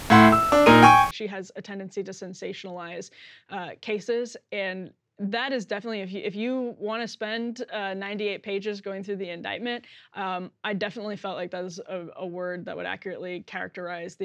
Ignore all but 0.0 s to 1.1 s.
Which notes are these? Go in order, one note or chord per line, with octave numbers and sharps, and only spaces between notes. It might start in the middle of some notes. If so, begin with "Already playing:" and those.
A2 E4 F#5 C6
E6
D4
A#2 D#4 A#4 D#7
G5 G#5 C#6